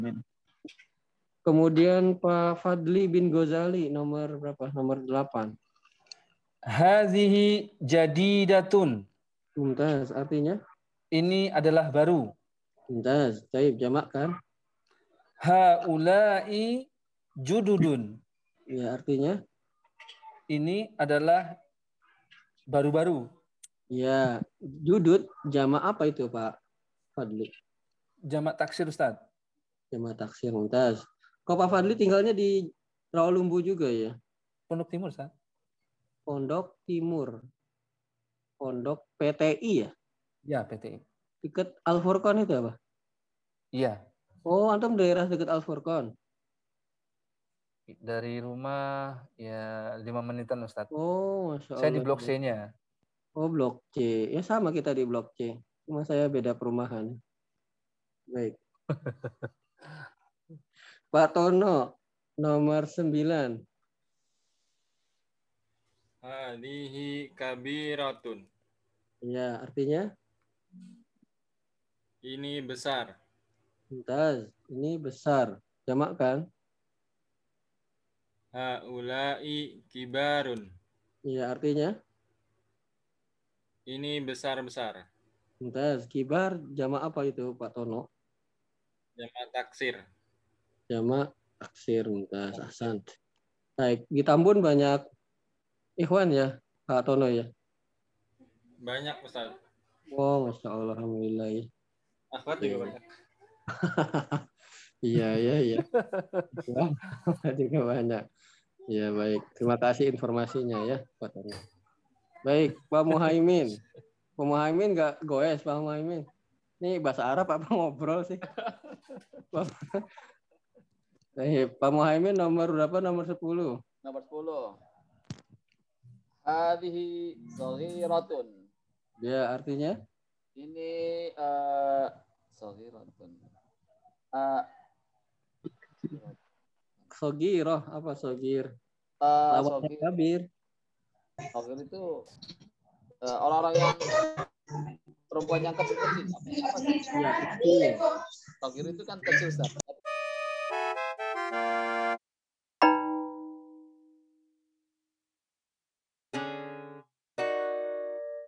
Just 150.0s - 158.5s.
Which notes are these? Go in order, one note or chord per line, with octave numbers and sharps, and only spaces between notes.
D5 D#5 D#6
F#4 A4 E5 G#5 B5
C5 E5 G#5
A4 E5 G5
F4 G4 G5 C6
A#3 F4 D5 F5 G5
D#4 B4 D5 G5 A#5 B5
D3 C#4 G#4
D#4 F#4 A#4 D5 A#6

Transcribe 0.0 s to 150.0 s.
amin. Kemudian Pak Fadli bin Ghazali nomor berapa? Nomor 8. Hazihi jadidatun. Mumtaz artinya? Ini adalah baru. Mumtaz. Taib jamak kan? Haulai jududun. Ya artinya? Ini adalah baru-baru. Ya, judud jamak apa itu Pak Fadli? Jamak taksir Ustaz. Jamak taksir Mumtaz. Kok Pak Fadli tinggalnya di Rawalumbu juga ya? Pondok Timur Ustaz. Pondok Timur. Pondok PTI ya? Ya, PTI. Dekat Al Furqon itu apa? Iya. Oh, antum daerah dekat Al Furqon. Dari rumah ya lima menitan Ustaz. Oh, Masya Allah. Saya di blok C-nya. Oh, blok C. Ya sama kita di blok C. Cuma saya beda perumahan. Baik. Pak Tono, nomor 9. Hadihi kabiratun. Ya, artinya? Ini besar. Mumtaz. Ini besar. Jamak kan? Haulai kibarun. Ya, artinya? Ini besar-besar. Mumtaz. Kibar, jamak apa itu Pak Tono? Jama taksir. Jamak taksir. Mumtaz. Ahsan. Baik. Di Tambun banyak ikhwan ya, Pak Tono ya? Banyak Ustaz. Oh, Masya Allah. Alhamdulillah ya. Akhwat Iya. juga banyak. Iya, iya, iya. Juga banyak. Ya, baik. Terima kasih informasinya ya, Pak Tono. Baik, Pak Muhaimin. Pak Muhaimin nggak goes, Pak Muhaimin. Ini bahasa Arab apa ngobrol sih? Pak, Baik, Pak Muhaimin nomor berapa? Nomor 10. Nomor 10. Hadihi saghiratun. Ya, artinya? Ini eh saghiratun. Eh Sogiroh. Apa sogir? eh, Lawannya sogir- kabir. Sogir itu eh, orang-orang yang perempuan yang kecil-kecil. Ya, kecil. Sogir itu kan kecil, Ustaz.